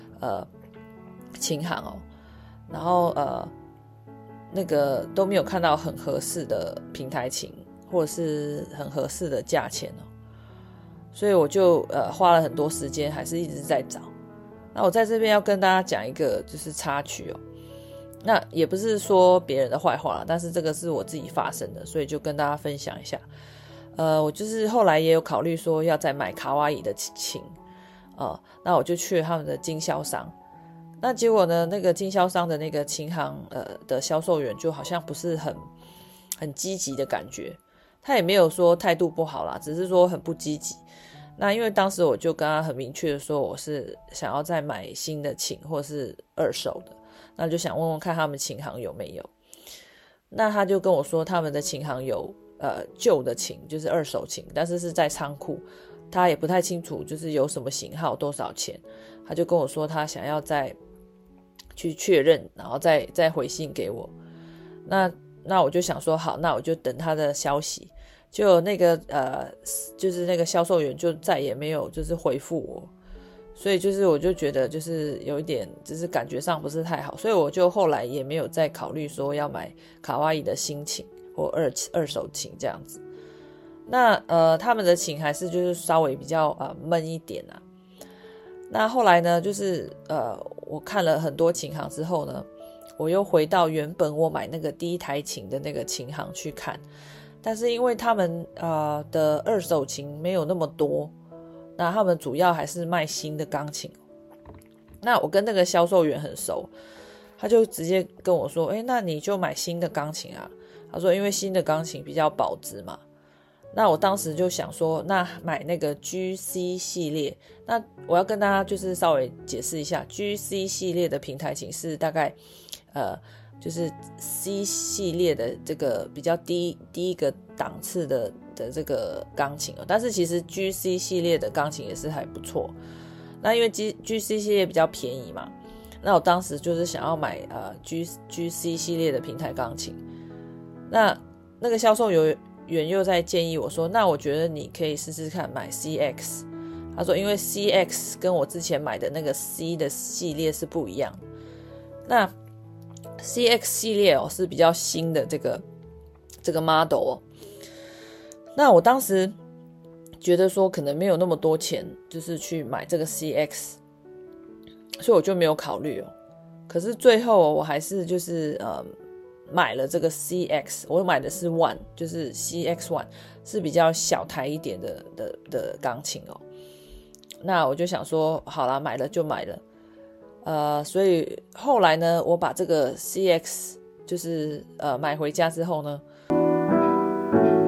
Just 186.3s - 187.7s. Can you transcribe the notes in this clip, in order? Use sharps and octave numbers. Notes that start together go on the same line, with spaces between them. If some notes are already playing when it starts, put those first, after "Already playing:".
Already playing: E3 B3 D4 F#4
G3 B3 E4
A2 E3 A3 C#4 F#4